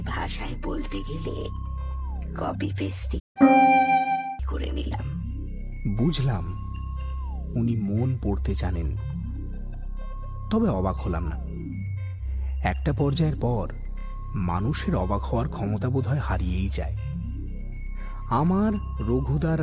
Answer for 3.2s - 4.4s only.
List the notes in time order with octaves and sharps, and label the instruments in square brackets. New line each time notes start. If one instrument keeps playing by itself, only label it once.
[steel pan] C4 C#4 [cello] G5